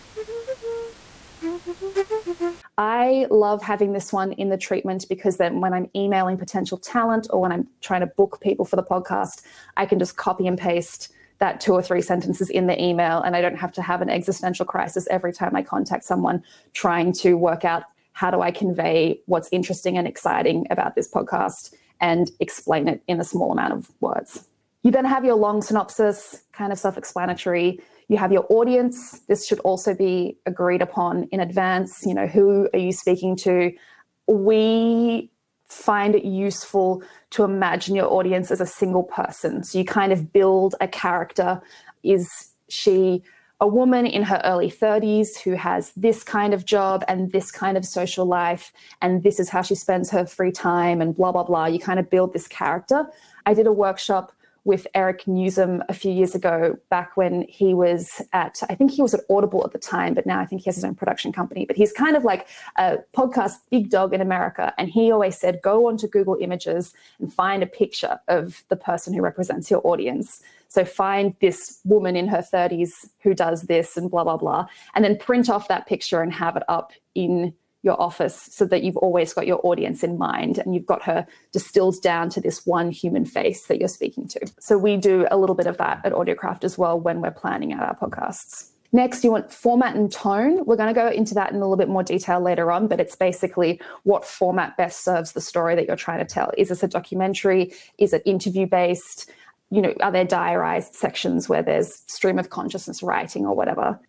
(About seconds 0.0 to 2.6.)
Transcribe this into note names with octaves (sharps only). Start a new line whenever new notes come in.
A4
A4
A#4
C5
A#4
E4
F4
F4
G4
G4
A4
F4
F4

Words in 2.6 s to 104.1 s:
I love having this one in the treatment because then when I'm emailing potential talent or when I'm trying to book people for the podcast, I can just copy and paste that two or three sentences in the email and I don't have to have an existential crisis every time I contact someone trying to work out how do I convey what's interesting and exciting about this podcast and explain it in a small amount of words. You then have your long synopsis, kind of self explanatory. You have your audience. This should also be agreed upon in advance. You know, who are you speaking to? We find it useful to imagine your audience as a single person. So you kind of build a character. Is she a woman in her early 30s who has this kind of job and this kind of social life, and this is how she spends her free time, and blah, blah, blah. You kind of build this character. I did a workshop with Eric Nuzum a few years ago, back when he was at, I think he was at Audible at the time, but now I think he has his own production company. But he's kind of like a podcast big dog in America. And he always said, go onto Google Images and find a picture of the person who represents your audience. So find this woman in her 30s who does this and blah, blah, blah. And then print off that picture and have it up in your office so that you've always got your audience in mind and you've got her distilled down to this one human face that you're speaking to. So we do a little bit of that at Audiocraft as well when we're planning out our podcasts. Next, you want format and tone. We're going to go into that in a little bit more detail later on, but it's basically what format best serves the story that you're trying to tell. Is this a documentary? Is it interview based? You know, are there diarized sections where there's stream of consciousness writing or whatever?